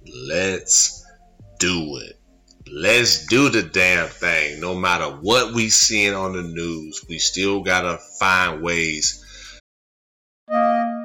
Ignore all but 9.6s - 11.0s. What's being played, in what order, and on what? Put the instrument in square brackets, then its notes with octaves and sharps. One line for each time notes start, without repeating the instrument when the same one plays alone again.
[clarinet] A#3 [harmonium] D#5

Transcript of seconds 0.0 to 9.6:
Let's do it. Let's do the damn thing. No matter what we seeing on the news, we still gotta find ways